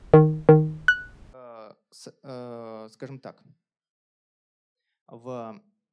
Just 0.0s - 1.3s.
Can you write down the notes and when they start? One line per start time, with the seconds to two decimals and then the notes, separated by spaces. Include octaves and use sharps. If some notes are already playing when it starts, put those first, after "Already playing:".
0.14 D#3
0.49 D#3
0.88 F#6